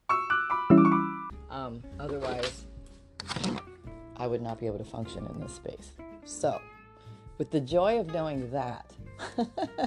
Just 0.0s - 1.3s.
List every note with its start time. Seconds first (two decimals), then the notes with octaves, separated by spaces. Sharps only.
0.09 C#6 E6
0.30 D6 F#6
0.50 B5 D6
0.70 E3 G3 C#4 E4 E6
0.77 D6
0.85 C#6
0.91 B5 D6